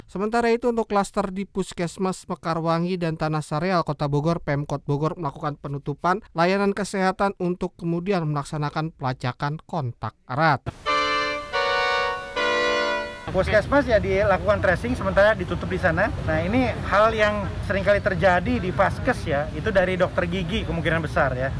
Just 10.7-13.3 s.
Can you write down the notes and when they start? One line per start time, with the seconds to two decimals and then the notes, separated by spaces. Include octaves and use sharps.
10.87 D4 A4 C5 D5
11.54 A#4 B4 C#5 D5 F#5 A#5
12.37 A3 D4 F4 B4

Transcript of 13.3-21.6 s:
Puskesmas ya dilakukan tracing sementara ditutup di sana. Nah ini hal yang sering kali terjadi di Vaskes ya, itu dari dokter gigi kemungkinan besar ya.